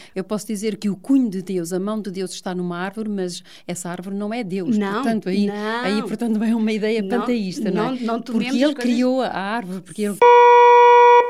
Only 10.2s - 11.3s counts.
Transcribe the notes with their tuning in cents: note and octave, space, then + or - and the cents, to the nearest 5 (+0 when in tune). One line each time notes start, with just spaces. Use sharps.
B4 -40 C#6 +45